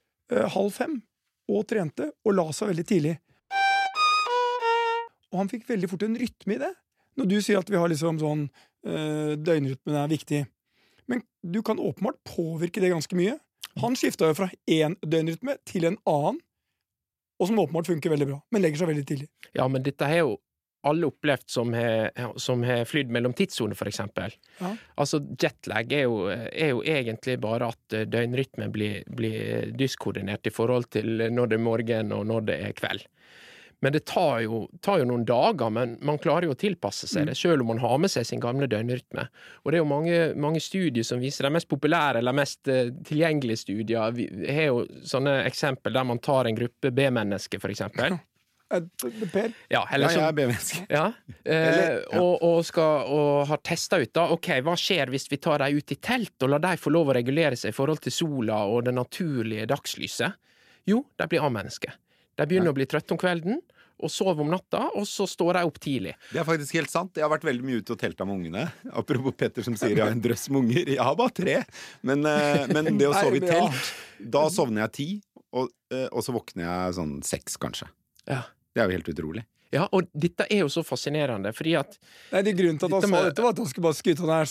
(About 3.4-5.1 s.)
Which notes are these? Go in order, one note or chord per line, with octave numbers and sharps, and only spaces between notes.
G5
D#6
B4
A#4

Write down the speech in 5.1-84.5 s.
Og han fikk veldig fort en rytme i det. Når du sier at vi har liksom sånn eh, døgnrytmen er viktig. Men du kan åpenbart påvirke det ganske mye. Han skifta jo fra én døgnrytme til en annen, og som åpenbart funker veldig bra, men legger seg veldig tidlig. Ja, men dette er jo alle opplevd som har, som flydd mellom tidssoner, eksempel. Ja. Altså, jetlag er jo, er jo egentlig bare at eh, døgnrytmen blir, blir dyskoordinert i forhold til når det er morgen og når det er kveld. Men det tar jo, tar jo noen dager, men man klarer jo å tilpasse seg det, selv om man har med seg sin gamle døgnrytme. Og det er jo mange, mange studier som viser de mest populære eller mest eh, tilgjengelige studier. Vi har jo sånne eksempel der man tar en gruppe B-mennesker. Eh, Per, Ja, eller Ja, som jeg er B-menneske. ja, eh, Og, og, skal, og har testa ut da, ok, hva skjer hvis vi tar dem ut i telt og lar dem få lov å regulere seg i forhold til sola og det naturlige dagslyset? Jo, de blir A-mennesker. De begynner å bli trøtte om kvelden, og sover om natta, og så står de opp tidlig. Det er faktisk helt sant. Jeg har vært veldig mye ute og telta med ungene. Apropos Petter som sier jeg har en drøss med unger. Jeg har bare tre. Men, eh, men det å sove i ja. telt, da sovner jeg ti, og, eh, og så våkner jeg sånn seks, kanskje. Ja. Det er jo helt utrolig. Ja, og dette er jo så fascinerende, fordi at Nei, det Grunnen til at han sa dette, var at skryte av at han er